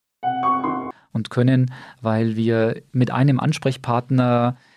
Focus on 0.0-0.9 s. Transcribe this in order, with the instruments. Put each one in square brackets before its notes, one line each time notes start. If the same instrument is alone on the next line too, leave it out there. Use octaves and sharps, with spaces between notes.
[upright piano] C3 F#5
C#6
D#3 C6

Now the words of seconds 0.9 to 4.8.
und können, weil wir mit einem Ansprechpartner